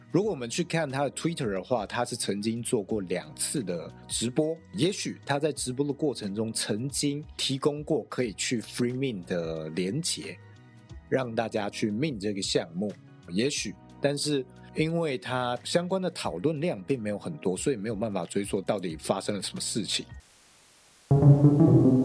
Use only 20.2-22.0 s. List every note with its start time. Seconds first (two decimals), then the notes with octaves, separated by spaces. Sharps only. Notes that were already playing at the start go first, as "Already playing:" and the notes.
21.11 C#3
21.22 D3
21.27 C#3
21.44 D3
21.60 E3
21.67 B2
21.72 C3
21.85 C3